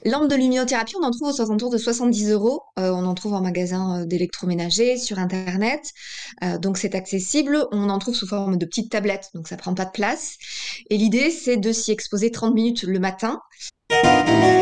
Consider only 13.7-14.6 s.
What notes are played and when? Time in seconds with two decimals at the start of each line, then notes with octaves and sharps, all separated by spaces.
13.90 A#4 D#5 F#5
14.04 B3 D4 D#4 F4 F5
14.26 A1 D#4 E4
14.41 F#3 D4 F#4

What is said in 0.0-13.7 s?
Lampe de luminothérapie, on en trouve aux alentours de 70 euros. Euh, on en trouve en magasin d'électroménager, sur Internet. Euh, donc c'est accessible. On en trouve sous forme de petites tablettes, donc ça prend pas de place. Et l'idée, c'est de s'y exposer 30 minutes le matin.